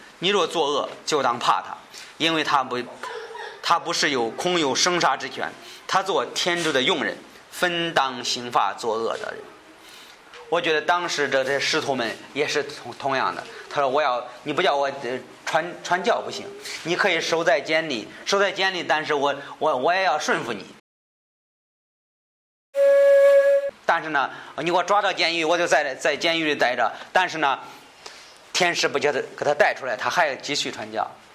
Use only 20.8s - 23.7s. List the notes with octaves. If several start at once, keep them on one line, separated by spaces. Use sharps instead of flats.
C#5